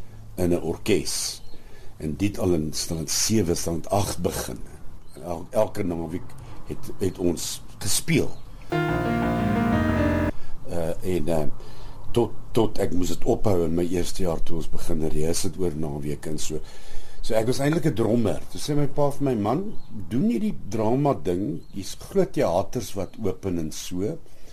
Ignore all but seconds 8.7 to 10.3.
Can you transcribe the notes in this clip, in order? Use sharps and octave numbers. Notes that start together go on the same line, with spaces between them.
D#3 F4
A#1
A#3
A#1
G#2
A#3
F1 D#4
F1
D4